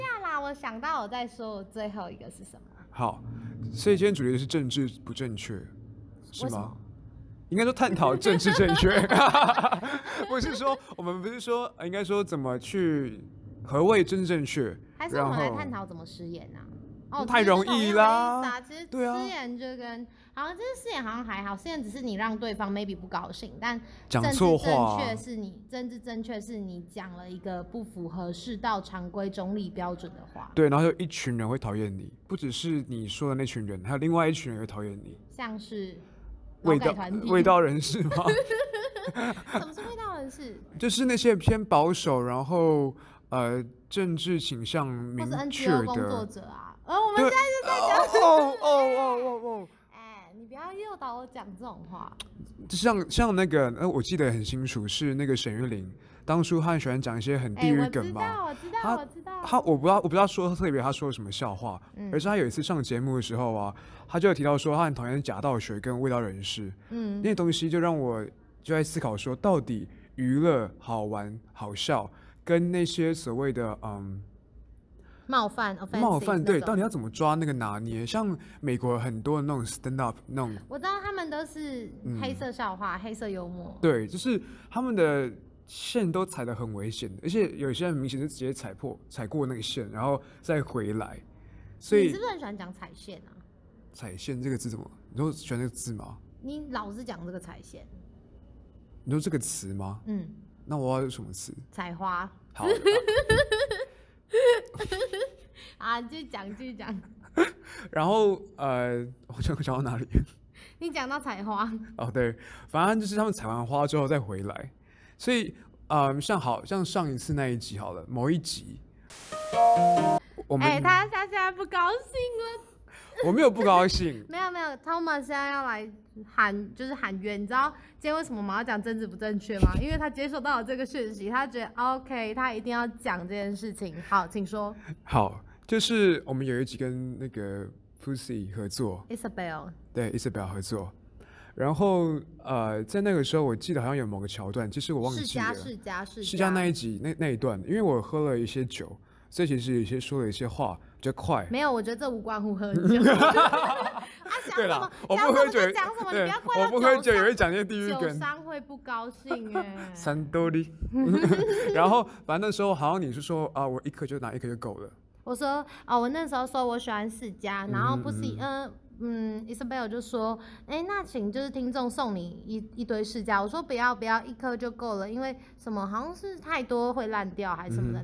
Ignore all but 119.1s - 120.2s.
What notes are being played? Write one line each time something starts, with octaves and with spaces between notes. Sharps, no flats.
D#5
A#3 C#5 E5
F3
D#3 G3 D#4 F4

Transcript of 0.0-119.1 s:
下啦，我想到我再说，我最后一个是什么？好，所以今天主题是政治不正确，是吗？应该说探讨政治正确，不是说我们不是说，呃应该说怎么去何谓真正确，还是我们来探讨怎么失言啊？哦，太容易啦啦。其实失言就跟好像就是失言好像还好，失言只是你让对方 maybe 不高兴，但 讲错话确是你政治正确是你讲了一个不符合世道常规中立标准的话，对，然后有一群人会讨厌你，不只是你说的那群人，还有另外一群人会讨厌你，像是味道味道人士吗？什么是味道人士？就是那些偏保守，然后 呃政治倾向明确 NGO 工作的。者啊，而我们现在就在讲，哦哦哦哦哦， 哎，你不要诱导我讲这种话。就像像那个，呃，我记得很清楚，是那个沈玉琳，当初他很喜欢讲一些很地哎，狱我梗嘛。知道，我知道，我知道。他我不知道，我不知道说特别他说了什么笑话，嗯而是他有一次上节目的时候啊，他就有提到说他很讨厌假道学跟味道人士，嗯那些东西就让我就在思考说，到底娱乐好玩好笑跟那些所谓的嗯冒犯冒犯，对，到底要怎么抓那个拿捏？像美国很多的那种 stand up 那种，我知道他们都是黑色笑话、黑色幽默。对，就是他们的线都踩得很危险，而且有些人明显是直接踩破、踩过那个线，然后再回来。所以你是不是很喜欢讲踩线啊？踩线这个字怎么？你说喜欢这个字吗？你老是讲这个踩线，你说这个词吗？嗯，那我要有什么词？采花好，啊，继续讲，继续讲。然后呃，我讲讲到哪里？你讲到采花，哦，对，反正就是他们采完花之后再回来，所以嗯，像好像上一次那一集好了，某一集